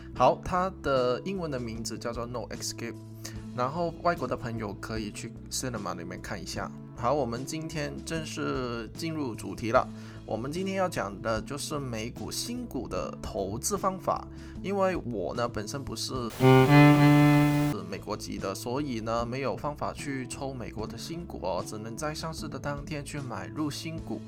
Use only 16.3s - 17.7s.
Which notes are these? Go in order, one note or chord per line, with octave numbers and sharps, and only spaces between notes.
C3
D3
D3